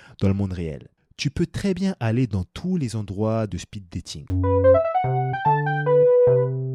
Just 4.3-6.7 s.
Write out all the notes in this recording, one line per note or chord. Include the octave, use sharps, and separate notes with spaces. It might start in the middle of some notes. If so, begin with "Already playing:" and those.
Already playing: F#2
B4
C5
E5
E5
F#5
C3
G5
D3 A5
G5
B4
C3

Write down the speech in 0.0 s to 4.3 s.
dans le monde réel. Tu peux très bien aller dans tous les endroits de speed dating.